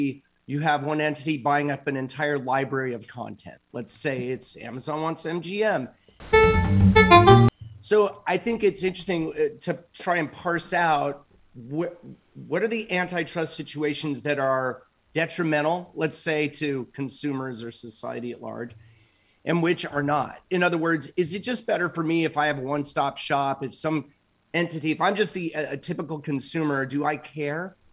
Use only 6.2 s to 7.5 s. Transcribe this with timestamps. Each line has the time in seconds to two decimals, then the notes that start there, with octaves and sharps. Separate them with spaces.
6.33 E2 A4
6.43 F2
6.54 F2
6.64 G2
6.80 F#2
6.96 F#2 A4
7.11 G#2 F4
7.27 A#2 G4